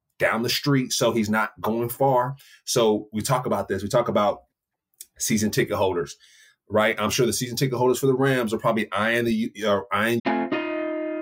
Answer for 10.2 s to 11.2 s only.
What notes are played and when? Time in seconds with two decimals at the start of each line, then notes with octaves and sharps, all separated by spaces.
10.26 A3 C4 F4 G#5
10.52 D#4 F4 D#5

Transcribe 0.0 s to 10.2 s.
down the street, so he's not going far. So we talk about this. We talk about season ticket holders, right? I'm sure the season ticket holders for the Rams are probably eyeing the or eyeing